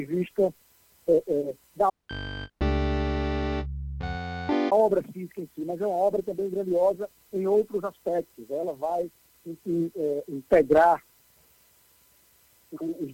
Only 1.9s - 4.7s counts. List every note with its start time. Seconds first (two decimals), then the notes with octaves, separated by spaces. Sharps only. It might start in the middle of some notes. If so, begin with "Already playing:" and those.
2.09 G1 G6
2.61 C#2 A3 D4 G4
4.00 F2 F#5
4.49 B3 D4 F4 G4